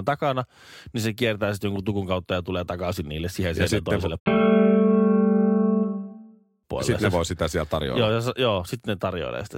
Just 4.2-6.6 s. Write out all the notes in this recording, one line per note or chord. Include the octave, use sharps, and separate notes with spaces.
G3 A3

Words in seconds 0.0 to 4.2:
takana, niin se kiertää sitten jonkun tukun kautta ja tulee takaisin niille siihen Ja sitten toiselle